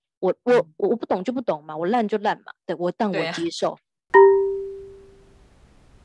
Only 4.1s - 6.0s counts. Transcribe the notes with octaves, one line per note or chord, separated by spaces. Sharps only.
G4 A#5 B5 A#6